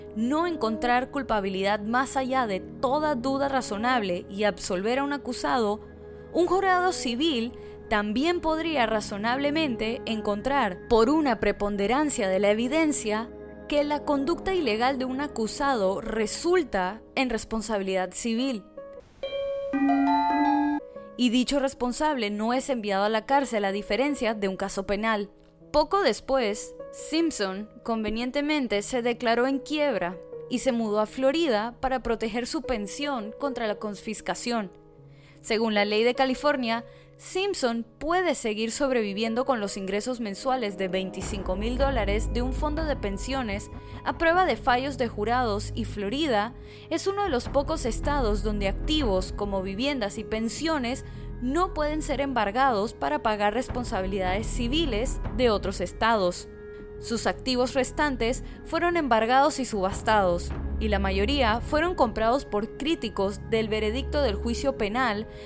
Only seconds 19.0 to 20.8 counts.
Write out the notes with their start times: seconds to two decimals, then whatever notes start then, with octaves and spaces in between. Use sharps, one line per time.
19.23 C#5
19.73 C#4
19.89 F5
20.07 A5
20.30 D4
20.45 G#5